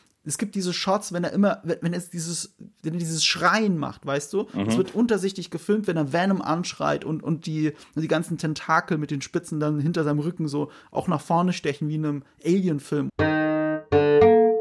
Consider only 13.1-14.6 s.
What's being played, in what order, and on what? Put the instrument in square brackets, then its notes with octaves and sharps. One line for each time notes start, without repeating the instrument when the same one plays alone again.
[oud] D#3
D3
A#3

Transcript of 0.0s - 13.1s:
Es gibt diese Shots, wenn er immer, wenn er dieses, wenn er dieses Schreien macht, weißt du? Mhm. Es wird untersichtig gefilmt, wenn er Venom anschreit und, und die, die ganzen Tentakel mit den Spitzen dann hinter seinem Rücken so auch nach vorne stechen, wie in einem Alien-Film